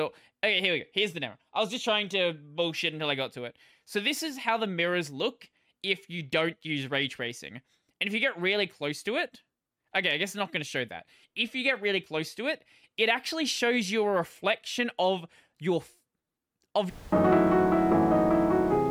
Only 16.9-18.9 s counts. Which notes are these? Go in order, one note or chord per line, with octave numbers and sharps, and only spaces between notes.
F#2 E3 A3 D#4
F#4
E4
F#4
E4
F#2 E3 A3 E4
D#4
E4
F#4
C3 E3 G#4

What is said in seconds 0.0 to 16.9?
all okay here we go. Here's the mirror i was just trying to bullshit until i got to it. So this is how the mirrors look if you don't use ray tracing and if you get really close to it okay i guess i'm not going to show that. If you get really close to it it actually shows you a reflection of your of